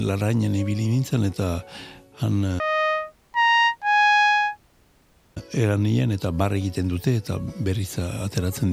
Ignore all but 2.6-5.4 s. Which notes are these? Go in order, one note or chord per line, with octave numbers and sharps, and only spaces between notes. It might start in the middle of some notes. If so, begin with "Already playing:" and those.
Already playing: D#5
A#5
G#5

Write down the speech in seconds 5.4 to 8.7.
eran nien eta bar egiten dute eta berriz ateratzen